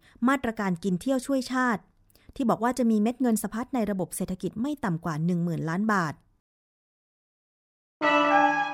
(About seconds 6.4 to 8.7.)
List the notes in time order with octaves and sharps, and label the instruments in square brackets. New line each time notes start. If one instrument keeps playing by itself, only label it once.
[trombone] D4 [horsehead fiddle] E5 B5
[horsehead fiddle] G#5